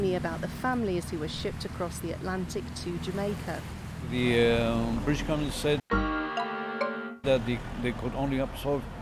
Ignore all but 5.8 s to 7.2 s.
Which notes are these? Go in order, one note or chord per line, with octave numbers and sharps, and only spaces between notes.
G1 A#3 D#4 G4 A#4 C#6 F6
A3 F5 B5
C#5 D5 C6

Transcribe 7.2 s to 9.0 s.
that they, they could only absorb